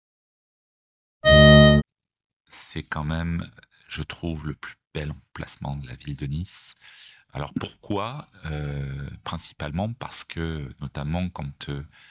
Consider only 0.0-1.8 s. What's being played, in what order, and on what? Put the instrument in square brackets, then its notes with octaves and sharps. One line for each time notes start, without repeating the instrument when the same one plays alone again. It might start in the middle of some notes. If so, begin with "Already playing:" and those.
[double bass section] D2 [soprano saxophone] D#5